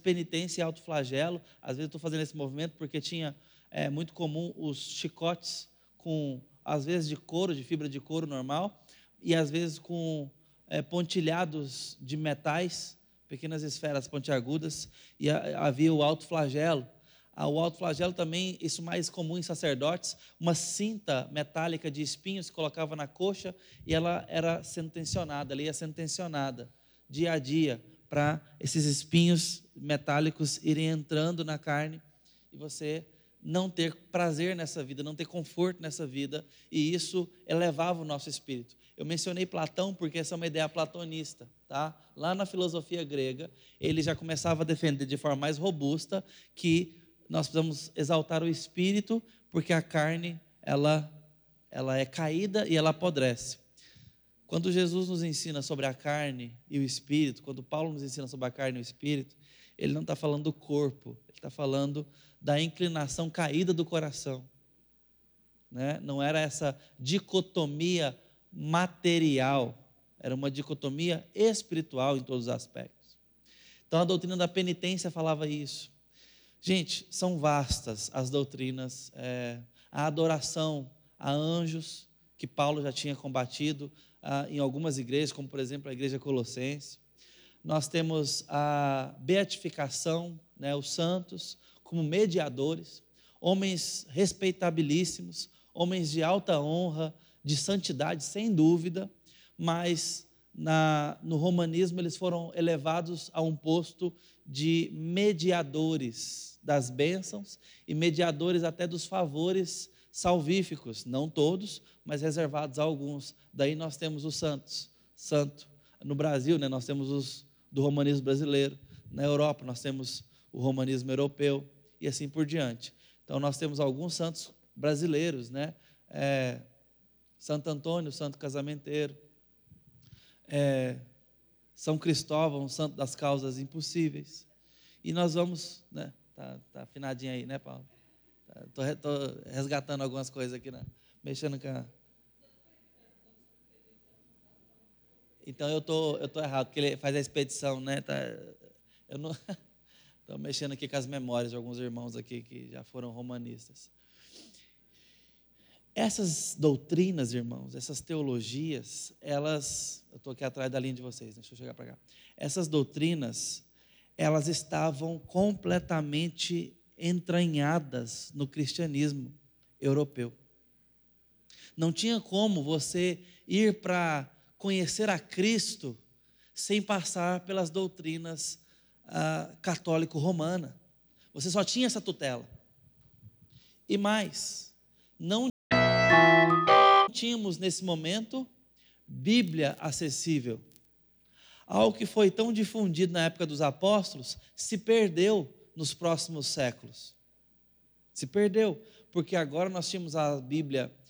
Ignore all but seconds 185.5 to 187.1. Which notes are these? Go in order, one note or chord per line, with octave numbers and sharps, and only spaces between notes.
B1 B3 E5
E3 F4 G#5 C#6 A6
D#6
G4 B4 C#5 D#5 B5 C6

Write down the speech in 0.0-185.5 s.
penitência e alto flagelo. Às vezes estou fazendo esse movimento porque tinha é, muito comum os chicotes com, às vezes, de couro, de fibra de couro normal, e às vezes com é, pontilhados de metais pequenas esferas pontiagudas, e havia o alto flagelo. Ah, o alto flagelo também, isso mais comum em sacerdotes, uma cinta metálica de espinhos que colocava na coxa e ela era sendo tensionada, ela ia sendo dia a dia para esses espinhos metálicos irem entrando na carne e você não ter prazer nessa vida, não ter conforto nessa vida, e isso elevava o nosso espírito. Eu mencionei Platão porque essa é uma ideia platonista, tá? Lá na filosofia grega, ele já começava a defender de forma mais robusta que nós precisamos exaltar o espírito, porque a carne, ela ela é caída e ela apodrece. Quando Jesus nos ensina sobre a carne e o espírito, quando Paulo nos ensina sobre a carne e o espírito, ele não está falando do corpo, ele está falando da inclinação caída do coração. Né? Não era essa dicotomia material, era uma dicotomia espiritual em todos os aspectos. Então a doutrina da penitência falava isso. Gente, são vastas as doutrinas, é, a adoração a anjos, que Paulo já tinha combatido ah, em algumas igrejas, como por exemplo a igreja colossense. nós temos a beatificação, né, os santos, como mediadores, homens respeitabilíssimos, homens de alta honra, de santidade, sem dúvida, mas na, no romanismo eles foram elevados a um posto de mediadores das bênçãos e mediadores até dos favores salvíficos, não todos, mas reservados a alguns. Daí nós temos os santos, santo. No Brasil, né, nós temos os do romanismo brasileiro. Na Europa, nós temos o romanismo europeu e assim por diante. Então, nós temos alguns santos brasileiros, né? É, Santo Antônio, santo casamenteiro. É, São Cristóvão, santo das causas impossíveis. E nós vamos, né? Tá, tá afinadinho aí, né, Paulo? Tá, resgatando algumas coisas aqui, né? mexendo com a... Então eu tô, eu tô errado, porque ele faz a expedição, né? Tá, eu não estou mexendo aqui com as memórias de alguns irmãos aqui que já foram romanistas. Essas doutrinas, irmãos, essas teologias, elas, eu estou aqui atrás da linha de vocês, deixa eu chegar para cá. Essas doutrinas, elas estavam completamente entranhadas no cristianismo europeu. Não tinha como você ir para conhecer a Cristo sem passar pelas doutrinas ah, católico-romana. Você só tinha essa tutela. E mais, não